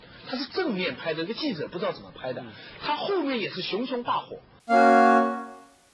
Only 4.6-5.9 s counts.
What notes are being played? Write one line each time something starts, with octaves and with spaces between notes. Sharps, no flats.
A#3 C#4 F#4 F5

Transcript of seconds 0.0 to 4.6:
他是正面拍的，一个记者不知道怎么拍的，他后面也是熊熊大火，